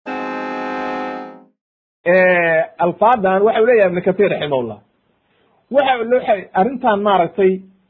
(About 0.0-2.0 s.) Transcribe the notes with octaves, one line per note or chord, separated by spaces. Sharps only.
F3 F#3 G#3 B3 C4 D#4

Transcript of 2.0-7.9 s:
alfaadan waxa u leeyahay ibn katir raximahullah. Waxa arrintan maaragtay